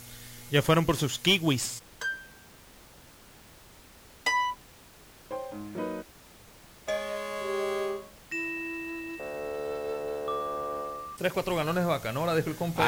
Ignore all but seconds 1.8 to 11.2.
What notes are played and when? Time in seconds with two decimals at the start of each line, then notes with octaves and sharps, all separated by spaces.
2.01 G6
4.26 B5
5.31 C5 C#5 G5 C6
5.52 G#2
5.75 F#3 A#3 D#4 B4
6.88 G#3 C#5 D#5
7.40 G4
8.31 E4 A#6 E7
9.19 D2 A4
10.28 D6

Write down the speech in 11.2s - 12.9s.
Tres, cuatro galones de bacanora, dijo el compa.